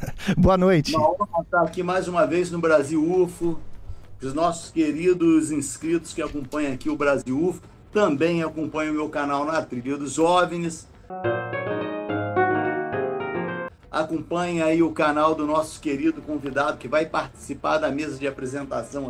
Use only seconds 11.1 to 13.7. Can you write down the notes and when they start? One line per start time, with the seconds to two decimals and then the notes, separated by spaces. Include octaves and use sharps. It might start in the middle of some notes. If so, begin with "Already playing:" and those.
Already playing: F#3
11.24 A#2 C5
11.53 C#5
11.67 G#3 D#4
11.81 D#5
12.09 G#2 F5
12.36 F#4
12.50 D#3 A#3
12.65 F#4
12.92 C3 G#4
13.20 A#4
13.35 F3 A#3
13.48 C5